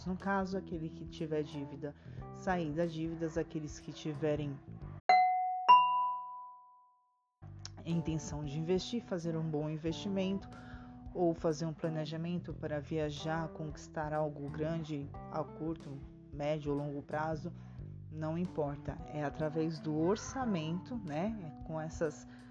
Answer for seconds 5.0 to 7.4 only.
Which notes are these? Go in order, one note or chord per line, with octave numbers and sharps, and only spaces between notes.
F#5
B5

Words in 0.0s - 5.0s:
No caso, aquele que tiver dívida, sair das dívidas, aqueles que tiverem